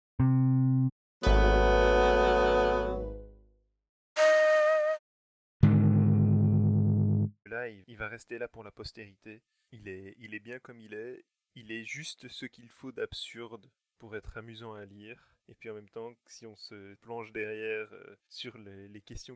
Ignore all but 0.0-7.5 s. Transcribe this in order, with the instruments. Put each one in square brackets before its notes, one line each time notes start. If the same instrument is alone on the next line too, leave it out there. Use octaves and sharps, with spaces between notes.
[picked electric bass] C3
[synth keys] G#1 B4 [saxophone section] F#3 A3 B3
[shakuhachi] D#5
[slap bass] G#2 D3 D#3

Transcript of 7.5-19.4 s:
là il va rester là pour la postérité. Il est, il est bien comme il est. Il est juste ce qu'il faut d'absurde pour être amusant à lire. Et puis en même temps, si on se plonge derrière euh, sur les, questions